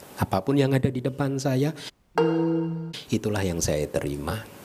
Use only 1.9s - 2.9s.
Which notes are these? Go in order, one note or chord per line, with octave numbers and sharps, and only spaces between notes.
E3 A#4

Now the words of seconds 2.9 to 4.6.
itulah yang saya terima.